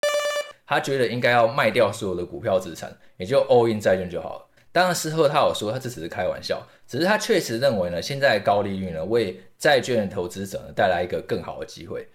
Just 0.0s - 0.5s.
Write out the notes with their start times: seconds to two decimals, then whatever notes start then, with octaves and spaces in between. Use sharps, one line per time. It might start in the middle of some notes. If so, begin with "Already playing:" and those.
0.03 D5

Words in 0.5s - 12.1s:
他觉得应该要卖掉所有的股票资产，也就 all in 债券就好了。当然，事后他有说他这只是开玩笑，只是他确实认为呢，现在高利率呢，为债券投资者呢带来一个更好的机会。